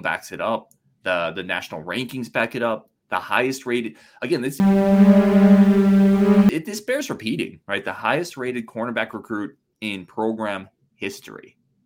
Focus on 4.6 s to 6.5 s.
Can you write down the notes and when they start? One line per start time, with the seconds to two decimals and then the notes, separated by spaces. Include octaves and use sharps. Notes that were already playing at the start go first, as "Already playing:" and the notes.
Already playing: G3
4.88 G#3
5.18 G3
5.49 G3
6.11 G#3